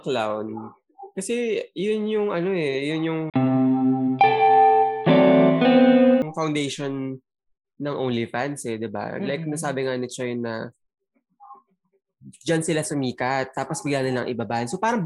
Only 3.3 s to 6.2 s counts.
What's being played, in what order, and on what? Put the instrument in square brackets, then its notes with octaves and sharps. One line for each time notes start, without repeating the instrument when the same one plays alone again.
[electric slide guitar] C3
A4 G5
E3 F#3 A3 C4 D5
B3 C4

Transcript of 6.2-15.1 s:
foundation ng OnlyFans eh, di ba? Like Mm. nasabi nga ni Choy na dyan sila sumikat, tapos bigla nilang ibaban. So parang